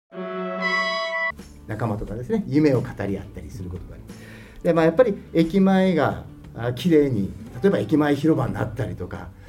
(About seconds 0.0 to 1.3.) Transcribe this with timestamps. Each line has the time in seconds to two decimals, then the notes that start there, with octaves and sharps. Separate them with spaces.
0.13 F#3 E5
0.61 B5 C#6